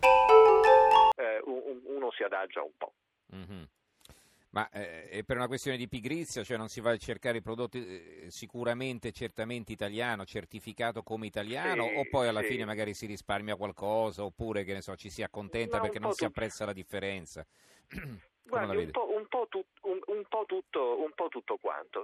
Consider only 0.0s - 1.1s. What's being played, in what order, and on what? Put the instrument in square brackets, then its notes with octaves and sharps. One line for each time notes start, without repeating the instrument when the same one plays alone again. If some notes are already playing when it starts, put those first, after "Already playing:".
[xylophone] C5 G5 A5 B5 D#7 E7
A4 F#5 B5 E6
G4 G#5
C5 G#5 A5 A6
A5 A#5 C#6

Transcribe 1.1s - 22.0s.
un- un- uno si adagia un po'. Mhm. Ma eh, è per una questione di pigrizia, cioè non si va a cercare i prodotti eh, sicuramente, certamente italiano, certificato come italiano, Sì, o poi alla sì. fine magari si risparmia qualcosa, oppure che ne so, ci si accontenta Ma perché non si apprezza la differenza. Guardi, un po', un po' tut- un- po' tutto, un po' tutto quanto.